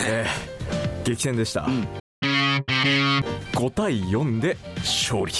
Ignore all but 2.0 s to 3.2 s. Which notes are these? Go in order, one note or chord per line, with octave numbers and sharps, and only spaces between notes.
C#3
C3
C#3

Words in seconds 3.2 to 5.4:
5対4で勝利。